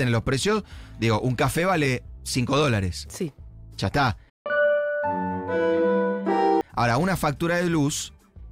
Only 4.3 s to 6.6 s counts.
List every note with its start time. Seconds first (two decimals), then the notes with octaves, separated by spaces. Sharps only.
4.46 D5 F#6
5.04 F#2 A5
5.48 E4 B4
5.81 G3
6.26 E4 G4 A#4 G5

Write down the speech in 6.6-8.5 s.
Ahora, una factura de luz,